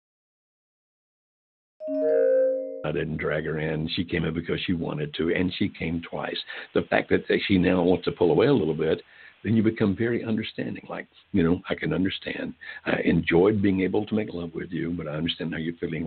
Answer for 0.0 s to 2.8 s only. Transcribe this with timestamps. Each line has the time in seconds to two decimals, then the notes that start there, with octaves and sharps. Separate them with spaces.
1.80 D#5
1.87 C#4
1.94 D#5
2.02 A#4
2.09 C5